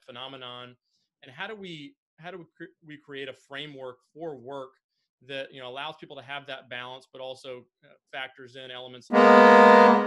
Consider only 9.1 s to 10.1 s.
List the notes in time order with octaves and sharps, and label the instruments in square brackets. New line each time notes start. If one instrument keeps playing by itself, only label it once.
[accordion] G#3 A#3 B3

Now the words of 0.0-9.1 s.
phenomenon? And how do we how do we, we create a framework for work that you know allows people to have that balance, but also uh, factors in elements